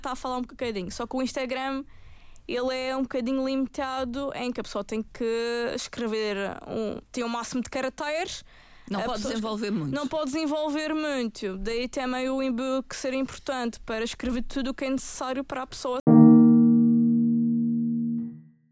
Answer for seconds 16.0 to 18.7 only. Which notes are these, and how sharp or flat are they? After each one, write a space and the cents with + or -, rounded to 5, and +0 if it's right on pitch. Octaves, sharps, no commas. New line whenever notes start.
D#3 +0 A#3 +0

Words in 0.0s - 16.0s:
está a falar um bocadinho. Só que o Instagram ele é um bocadinho limitado em que a pessoa tem que escrever um, tem um máximo de caracteres. Não A pode desenvolver muito. Não pode desenvolver muito. Daí também o e-book ser importante para escrever tudo o que é necessário para a pessoa